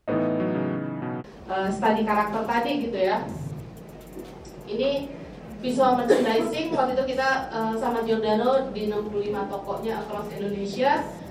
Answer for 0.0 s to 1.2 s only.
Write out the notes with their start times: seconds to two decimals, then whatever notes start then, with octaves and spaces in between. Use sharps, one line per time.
0.08 A2 E3 B3 D#4
0.40 F#3
0.55 C#3
1.02 B2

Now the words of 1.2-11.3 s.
eh, study karakter tadi gitu ya ini visual merchandising waktu itu kita eh, sama Giordano di 65 tokonya across Indonesia